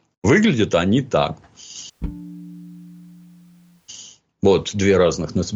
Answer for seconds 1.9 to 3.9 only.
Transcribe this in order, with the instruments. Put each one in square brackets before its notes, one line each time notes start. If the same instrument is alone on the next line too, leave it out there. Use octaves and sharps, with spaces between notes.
[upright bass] F3 D4